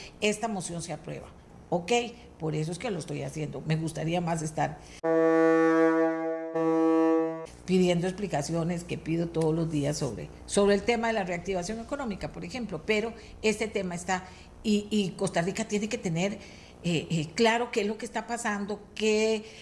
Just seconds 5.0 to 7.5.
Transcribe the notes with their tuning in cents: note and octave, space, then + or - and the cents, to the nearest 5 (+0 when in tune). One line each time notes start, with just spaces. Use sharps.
E3 -25
E3 -30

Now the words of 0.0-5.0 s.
esta moción se aprueba. Ok, por eso es que lo estoy haciendo. Me gustaría más estar